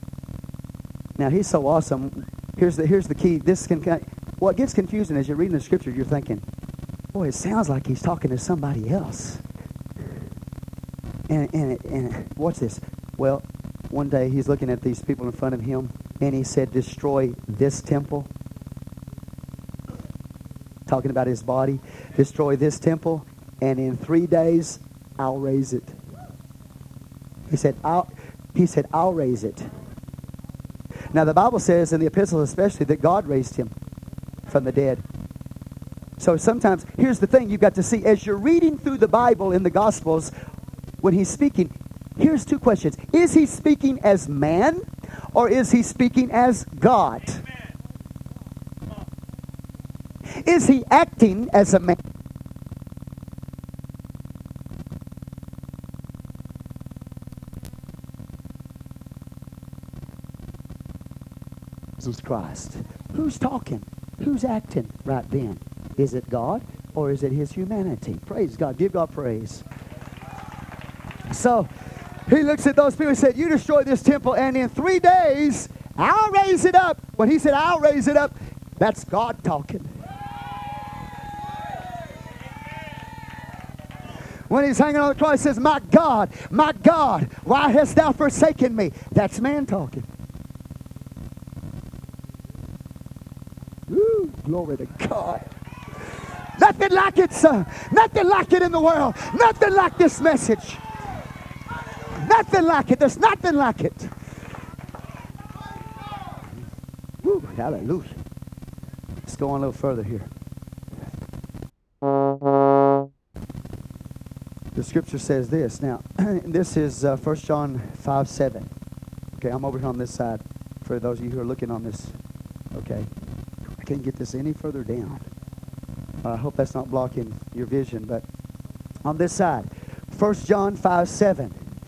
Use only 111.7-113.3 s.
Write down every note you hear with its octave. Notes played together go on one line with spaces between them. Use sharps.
C#3
C#3